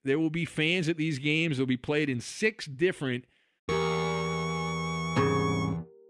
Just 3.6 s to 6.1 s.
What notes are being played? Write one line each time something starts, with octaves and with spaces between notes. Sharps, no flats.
E2 G4 A#4 C#6
C2 G#2 C#3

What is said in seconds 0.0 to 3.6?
There will be fans at these games. They'll be played in six different